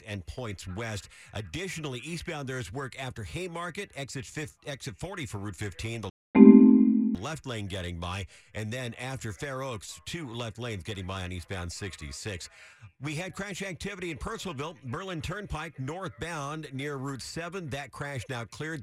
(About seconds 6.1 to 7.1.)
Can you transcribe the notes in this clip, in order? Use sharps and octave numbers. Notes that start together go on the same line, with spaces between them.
G#3 A3 B3 C4 D#4 G4